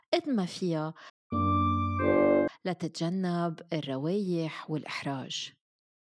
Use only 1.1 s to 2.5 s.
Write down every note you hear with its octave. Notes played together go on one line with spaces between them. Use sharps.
F#2 A#3 D4 D6
G1 C5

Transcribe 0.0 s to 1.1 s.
قد ما فيها